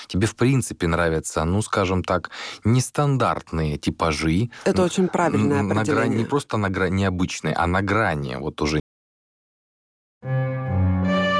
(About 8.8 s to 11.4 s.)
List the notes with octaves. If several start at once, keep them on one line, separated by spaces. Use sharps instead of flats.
C3
F#2
D5